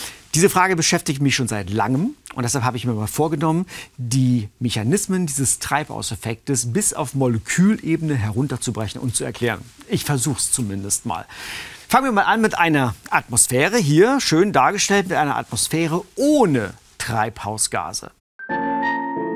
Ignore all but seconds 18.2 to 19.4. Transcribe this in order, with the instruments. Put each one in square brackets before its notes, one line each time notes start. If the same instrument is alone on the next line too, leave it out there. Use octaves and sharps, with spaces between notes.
[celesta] G6
[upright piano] F3 A#3 C#4 [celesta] A5 A6
[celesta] A#5 A#6
[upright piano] F3 A3 E4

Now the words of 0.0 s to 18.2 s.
Diese Frage beschäftigt mich schon seit langem und deshalb habe ich mir mal vorgenommen, die Mechanismen dieses Treibhauseffektes bis auf Molekülebene herunterzubrechen und zu erklären. Ich versuche es zumindest mal. Fangen wir mal an mit einer Atmosphäre, hier schön dargestellt mit einer Atmosphäre ohne Treibhausgase.